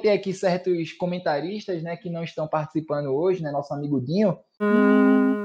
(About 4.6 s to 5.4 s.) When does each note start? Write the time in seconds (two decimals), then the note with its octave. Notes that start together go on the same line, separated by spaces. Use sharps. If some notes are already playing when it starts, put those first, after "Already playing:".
Already playing: G#3
4.70 A#3
4.78 C4